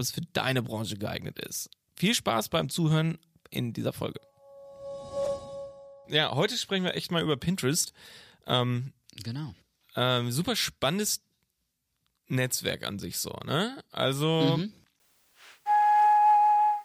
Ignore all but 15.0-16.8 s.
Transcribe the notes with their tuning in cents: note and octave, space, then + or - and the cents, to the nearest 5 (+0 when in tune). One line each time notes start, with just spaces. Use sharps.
G#5 +15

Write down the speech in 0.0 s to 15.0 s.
es für deine Branche geeignet ist. Viel Spaß beim Zuhören in dieser Folge. Ja, heute sprechen wir echt mal über Pinterest. Ähm, genau. Ähm, super spannendes Netzwerk an sich so, ne? Also, mhm.